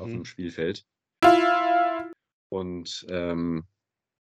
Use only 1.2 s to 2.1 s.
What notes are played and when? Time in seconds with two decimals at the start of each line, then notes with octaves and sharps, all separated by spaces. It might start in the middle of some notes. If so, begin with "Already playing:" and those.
1.22 E4 F4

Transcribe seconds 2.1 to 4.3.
Und ähm,